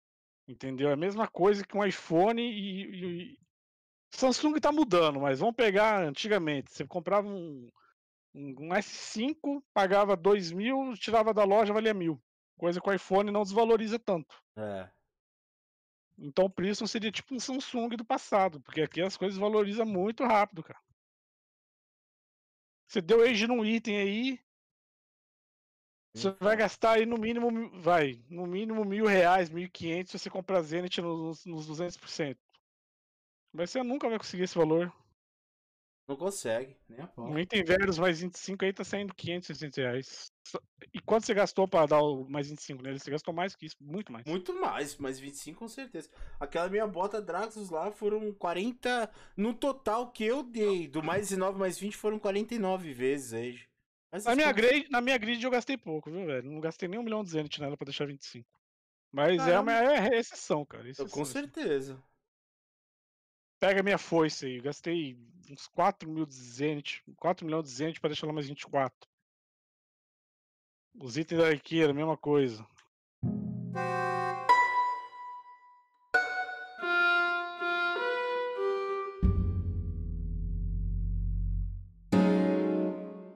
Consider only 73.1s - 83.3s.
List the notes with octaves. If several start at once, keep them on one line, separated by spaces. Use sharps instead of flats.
B2 F3 G#3
F#4 G4 C5
B5
F#5
F4
F4
B4
G4
F#1 E2
F#3 G#3 A3 C#4 D#4 F4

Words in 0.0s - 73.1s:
Entendeu? É a mesma coisa que um iPhone e, e... Samsung tá mudando, mas vamos pegar antigamente. Você comprava um, um S5, pagava 2 mil, tirava da loja, valia mil. Coisa que o iPhone não desvaloriza tanto. É. Então o preço seria tipo um Samsung do passado, porque aqui as coisas valorizam muito rápido, cara. Você deu age num item aí, você vai gastar aí no mínimo, vai, no mínimo mil reais, mil e quinhentos se você comprar Zenit nos, nos 200%. Mas você nunca vai conseguir esse valor. Não consegue, nem a pau. Um item Verus mais 25 aí tá saindo 500, 600 reais. E quanto você gastou pra dar o mais 25 nele? Você gastou mais que isso, muito mais. Muito mais, mais 25 com certeza. Aquela minha bota Draxus lá foram 40. No total que eu dei, do mais 19 mais 20 foram 49 vezes aí. Mas na, minha grid, na minha grid eu gastei pouco, viu, velho? Não gastei nem um milhão de Zenit nela pra deixar 25. Mas Caramba. é uma é exceção, cara. Exceção, com certeza. Pega minha foice aí. Gastei uns 4 mil de Zenit. 4 milhões de Zenit pra deixar ela mais 24. Os itens da Ikea, mesma coisa.